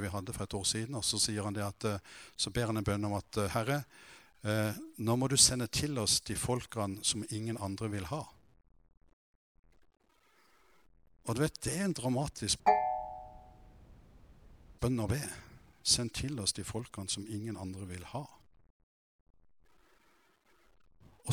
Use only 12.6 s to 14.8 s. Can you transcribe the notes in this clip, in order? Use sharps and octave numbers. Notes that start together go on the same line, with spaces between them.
D#5 F#5 G#5 A5